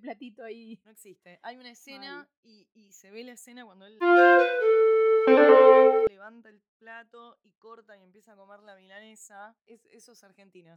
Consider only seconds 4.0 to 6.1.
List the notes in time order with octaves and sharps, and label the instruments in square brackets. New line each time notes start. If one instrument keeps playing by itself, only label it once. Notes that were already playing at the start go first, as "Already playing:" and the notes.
Already playing: [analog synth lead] F4
[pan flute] C5
B4
A4
[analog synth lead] C4
D4
C4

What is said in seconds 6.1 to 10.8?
levanta el plato y corta y empieza a comer la milanesa. Es, eso es Argentina,